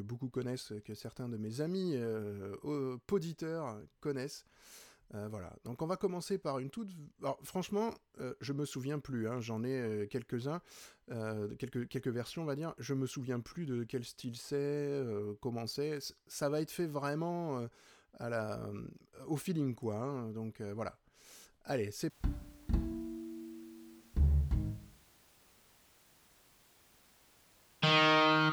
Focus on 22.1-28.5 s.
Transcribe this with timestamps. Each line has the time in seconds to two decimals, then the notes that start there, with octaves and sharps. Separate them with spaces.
22.24 D4
22.69 A#3 E4
24.16 D2 C#3
24.51 G#2 D#3
27.83 D#3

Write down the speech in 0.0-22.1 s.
beaucoup connaissent, que certains de mes amis euh, auditeurs connaissent. Voilà, donc on va commencer par une toute... Alors franchement, je me souviens plus, hein. j'en ai quelques-uns, quelques, quelques versions on va dire, je me souviens plus de quel style c'est, comment c'est, ça va être fait vraiment la, au feeling quoi, hein. donc voilà. Allez, c'est